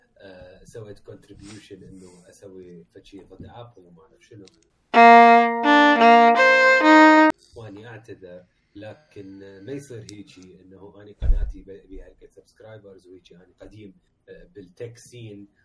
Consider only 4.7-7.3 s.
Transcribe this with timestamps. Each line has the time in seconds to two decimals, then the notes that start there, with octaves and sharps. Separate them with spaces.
4.94 A#3
5.64 D4
5.98 A#3
6.37 C5
6.83 D#4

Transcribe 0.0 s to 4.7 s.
آه، سويت contribution إنه أسوي فشي ضد ابل وما أعرف شنو.